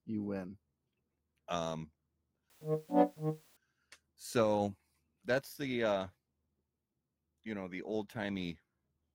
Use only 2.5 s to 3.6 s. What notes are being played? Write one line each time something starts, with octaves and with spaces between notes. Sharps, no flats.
D#3
F#3 B3 D4
D#3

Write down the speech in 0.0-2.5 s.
you win. Um.